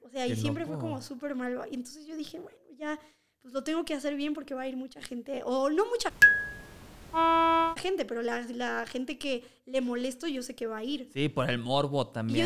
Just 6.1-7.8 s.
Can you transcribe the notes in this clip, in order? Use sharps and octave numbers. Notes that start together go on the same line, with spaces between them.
G#6
E4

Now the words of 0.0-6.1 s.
O sea, y Qué siempre fue loco. como súper mal. Y entonces yo dije, bueno, ya, pues lo tengo que hacer bien porque va a ir mucha gente, o no mucha